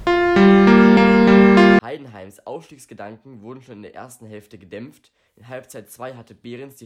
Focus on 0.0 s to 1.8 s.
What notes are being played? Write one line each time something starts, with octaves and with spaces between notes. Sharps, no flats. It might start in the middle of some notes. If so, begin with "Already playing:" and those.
F4
G3
A#3
A#3
G3
F4